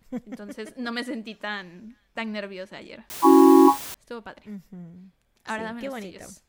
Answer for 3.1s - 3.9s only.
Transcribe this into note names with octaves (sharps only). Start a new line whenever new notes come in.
C#4 E4 F#4